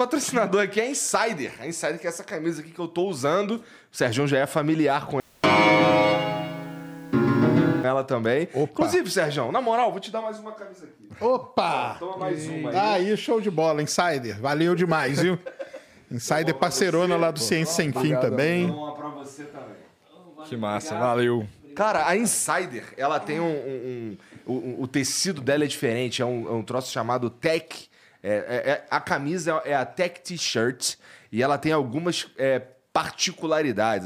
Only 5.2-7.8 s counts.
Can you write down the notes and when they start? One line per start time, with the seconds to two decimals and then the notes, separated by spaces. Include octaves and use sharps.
5.44 G#2 F#3
5.55 E3
5.67 D#3
5.79 C#3 E3
7.13 A#2 C#3
7.27 A#2 C#3
7.41 B2 D#3
7.56 C#3 E3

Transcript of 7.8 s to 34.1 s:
ela também. Opa. Inclusive, Sérgio, na moral, vou te dar mais uma camisa aqui. Opa! Toma mais uma aí. Aí, show de bola, Insider. Valeu demais, viu? Insider parceirona lá do Ciência Sem Fim também. Uma pra você também. Que massa, valeu. Cara, a Insider, ela tem um. um- um- o, o tecido dela é diferente, é um, é um troço chamado Tech. É, é- é- a camisa é a Tech T-shirt e ela tem algumas é, particularidades.